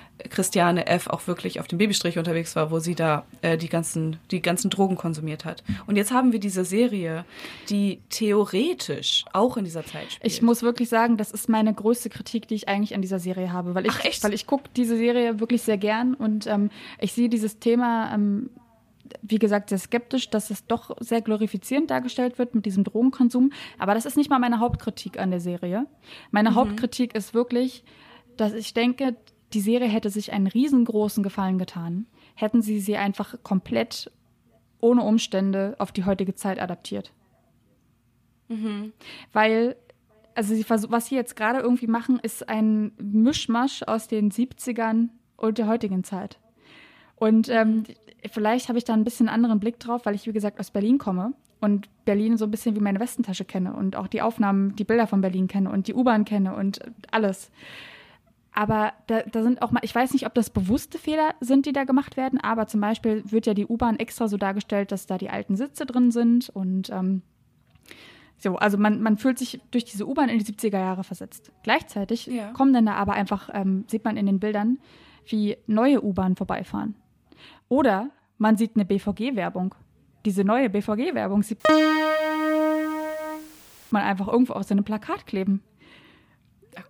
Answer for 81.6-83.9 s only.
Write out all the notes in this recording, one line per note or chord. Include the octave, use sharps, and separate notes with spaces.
D#4 D#5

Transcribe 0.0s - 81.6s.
Christiane F. auch wirklich auf dem Babystrich unterwegs war, wo sie da äh, die ganzen die ganzen Drogen konsumiert hat. Und jetzt haben wir diese Serie, die theoretisch auch in dieser Zeit spielt. Ich muss wirklich sagen, das ist meine größte Kritik, die ich eigentlich an dieser Serie habe, weil ich Ach, weil ich gucke diese Serie wirklich sehr gern und ähm, ich sehe dieses Thema ähm, wie gesagt, sehr skeptisch, dass es doch sehr glorifizierend dargestellt wird mit diesem Drogenkonsum. Aber das ist nicht mal meine Hauptkritik an der Serie. Meine mhm. Hauptkritik ist wirklich, dass ich denke, die Serie hätte sich einen riesengroßen Gefallen getan, hätten sie sie einfach komplett ohne Umstände auf die heutige Zeit adaptiert. Mhm. Weil, also sie was sie jetzt gerade irgendwie machen, ist ein Mischmasch aus den 70ern und der heutigen Zeit. Und ähm, vielleicht habe ich da ein bisschen anderen Blick drauf, weil ich, wie gesagt, aus Berlin komme und Berlin so ein bisschen wie meine Westentasche kenne und auch die Aufnahmen, die Bilder von Berlin kenne und die U-Bahn kenne und alles. Aber da, da sind auch mal, ich weiß nicht, ob das bewusste Fehler sind, die da gemacht werden, aber zum Beispiel wird ja die U-Bahn extra so dargestellt, dass da die alten Sitze drin sind und ähm, so, also man, man fühlt sich durch diese U-Bahn in die 70er Jahre versetzt. Gleichzeitig ja. kommen dann da aber einfach, ähm, sieht man in den Bildern, wie neue U-Bahnen vorbeifahren. Oder man sieht eine BVG-Werbung. Diese neue BVG-Werbung sieht